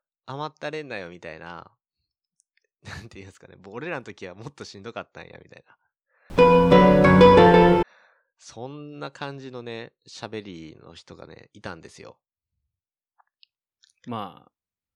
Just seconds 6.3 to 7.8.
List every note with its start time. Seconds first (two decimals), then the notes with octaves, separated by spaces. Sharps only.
6.38 F2 B4
6.71 D3 F#3 B4
7.04 F#2 C#5
7.21 B4
7.37 F3 A4
7.54 A4